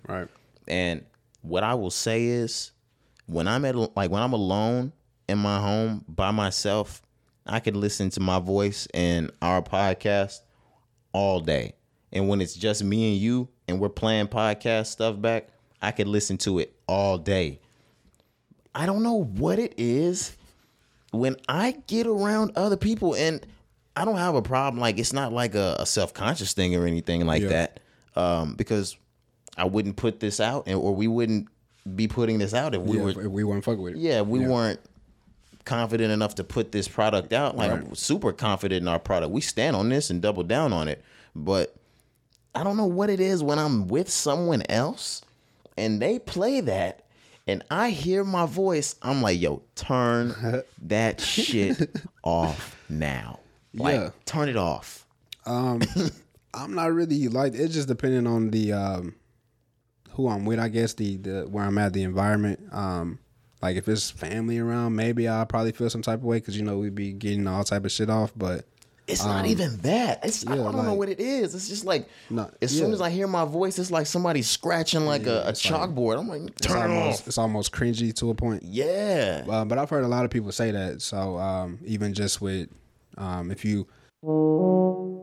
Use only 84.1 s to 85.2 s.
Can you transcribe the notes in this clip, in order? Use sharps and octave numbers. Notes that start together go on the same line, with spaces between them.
D#3
F#3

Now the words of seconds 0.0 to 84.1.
Right. And what I will say is, when I'm at like when I'm alone in my home by myself, I can listen to my voice and our podcast all day. And when it's just me and you and we're playing podcast stuff back, I can listen to it all day. I don't know what it is when I get around other people and I don't have a problem. Like it's not like a, a self conscious thing or anything like Yeah. that. Um, because I wouldn't put this out and or we wouldn't be putting this out if we yeah, were if we weren't fuck with it. yeah, we weren't confident enough to put this product out. Like I'm Right. super confident in our product. We stand on this and double down on it. But I don't know what it is when I'm with someone else and they play that and I hear my voice, I'm like, yo, turn that shit off now. Like, Yeah. turn it off. Um, I'm not really like it's just depending on the um who I'm with, I guess the the where I'm at, the environment. Um like if it's family around, maybe I'll probably feel some type of way because you know we'd be getting all type of shit off. But It's not even that. It's I Um, don't know what it is. It's just like No, as soon as I hear my voice, it's like somebody scratching like a, a it's like- chalkboard. I'm like, it's turn it almost off. it's almost cringy to a point. Yeah. Uh, but I've heard a lot of people say that. So um, even just with um, if you